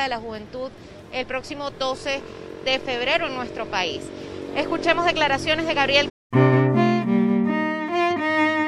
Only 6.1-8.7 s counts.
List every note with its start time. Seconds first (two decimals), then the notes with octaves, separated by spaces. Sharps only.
6.33 C3 D4
6.71 A3 F4
7.06 G3 A#3
7.46 D#4
7.92 F4
8.20 D#4